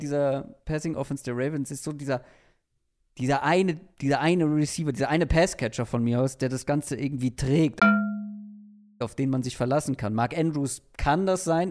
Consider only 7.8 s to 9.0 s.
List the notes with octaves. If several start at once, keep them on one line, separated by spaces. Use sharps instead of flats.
G#3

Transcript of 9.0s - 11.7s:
auf den man sich verlassen kann. Mark Andrews kann das sein,